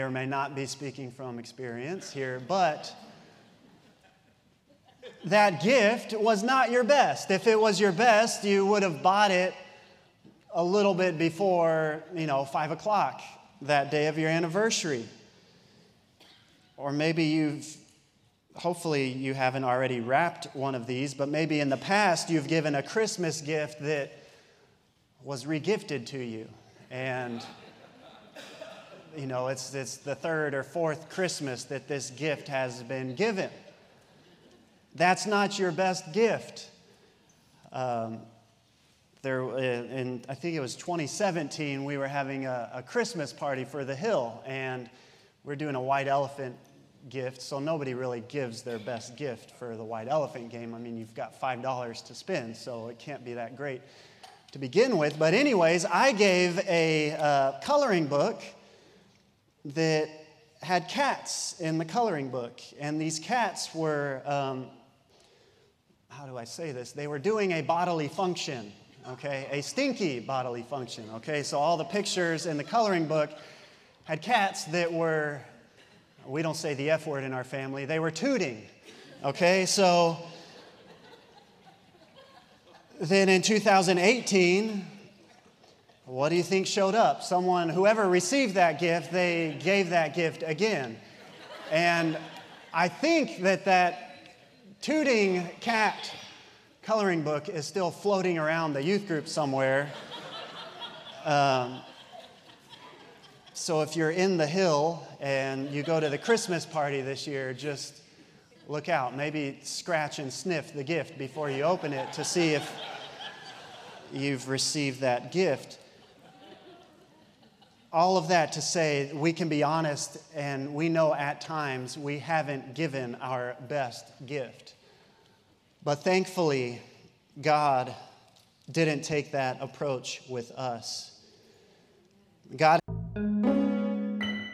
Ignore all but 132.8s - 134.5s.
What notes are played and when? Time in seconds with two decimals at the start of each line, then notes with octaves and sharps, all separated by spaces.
132.88 A1
133.16 G#3
133.43 B3 C#4
134.21 B6 F#7